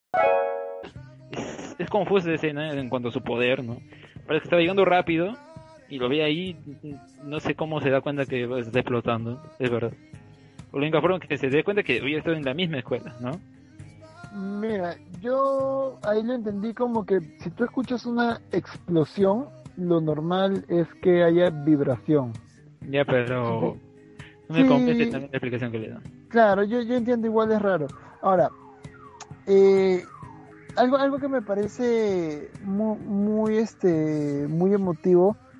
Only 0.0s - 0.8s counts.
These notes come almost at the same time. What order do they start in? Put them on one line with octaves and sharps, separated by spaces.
F#5 E5 G#5 C#5 A#4